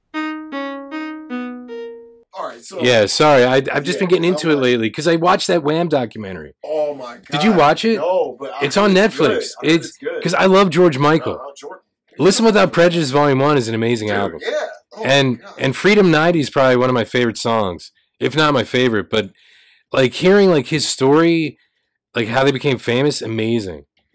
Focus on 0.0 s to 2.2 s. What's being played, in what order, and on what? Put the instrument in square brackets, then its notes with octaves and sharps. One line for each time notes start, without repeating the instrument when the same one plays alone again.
[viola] D#4
C#4
D#4
B3
A#4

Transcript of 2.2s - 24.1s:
All right. So Yeah, sorry, I, I've just Yeah, been getting into it like- lately because I watched that Wham documentary. Oh my god. Did you watch it? No, but I It's on good. Netflix. It's- good. Because I love George Michael. Uh, Jordan. Listen Without Prejudice Volume One is an amazing Dude, album, Yeah. Oh and and Freedom ninety is probably one of my favorite songs, if not my favorite. But like hearing like his story, like how they became famous, amazing,